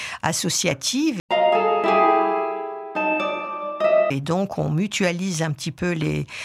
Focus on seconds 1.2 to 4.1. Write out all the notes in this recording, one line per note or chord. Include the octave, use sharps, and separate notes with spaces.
D#5 F5 A#5
G#4 A4
E4 G4 G#4
D#4 A5
D5
D#5 E5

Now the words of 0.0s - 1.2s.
associatives.